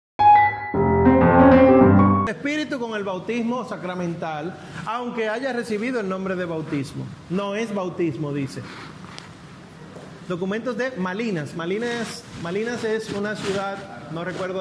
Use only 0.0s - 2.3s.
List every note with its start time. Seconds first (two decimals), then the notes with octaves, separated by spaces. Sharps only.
0.19 G#5
0.35 B6
0.74 F1
1.05 C4
1.21 F2
1.39 C#4
1.51 C4
1.67 G4
1.81 G2
1.99 C#6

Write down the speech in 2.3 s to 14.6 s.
Espíritu con el bautismo sacramental, aunque haya recibido el nombre de bautismo. No es bautismo, dice. Documentos de Malinas. Malinas, Malinas es una ciudad, no recuerdo